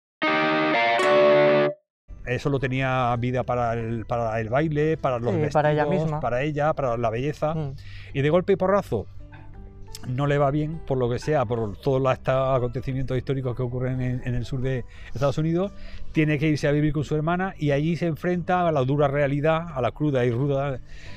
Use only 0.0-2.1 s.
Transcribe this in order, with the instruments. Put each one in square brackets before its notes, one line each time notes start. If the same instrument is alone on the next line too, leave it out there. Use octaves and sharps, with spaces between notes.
[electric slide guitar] D#4 G4
D5 F5 A#5
[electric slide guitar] D3 F#4 [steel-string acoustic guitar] D5 E5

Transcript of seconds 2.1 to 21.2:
eso lo tenía vida para el, para el baile, para los vestidos, para ella misma, para ella, para la belleza. Mm. Y de golpe y porrazo no le va bien, por lo que sea, por todos los acontecimientos históricos que ocurren en, el sur de Estados Unidos, tiene que irse a vivir con su hermana y allí se enfrenta a la dura realidad, a la cruda y ruda